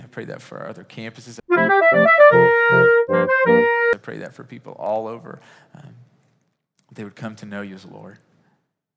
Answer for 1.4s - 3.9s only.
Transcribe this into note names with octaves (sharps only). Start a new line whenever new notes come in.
F4
C3 F3 A3 E4
G4
E5
C3 F3 A3 D5
E5
D5
F2 C3 F3 A#4
F2 C3 F3
G2 F3 A#3 C5
C5
G2 F3 A#3 A#4